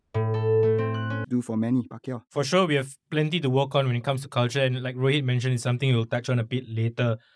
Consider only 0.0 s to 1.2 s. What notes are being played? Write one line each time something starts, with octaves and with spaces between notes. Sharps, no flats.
A2
A4
A3
C4
F#6
C#4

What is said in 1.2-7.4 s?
do for Manny Pacquiao. For sure, we have plenty to work on when it comes to culture, and like Rohit mentioned, it's something we'll touch on a bit later.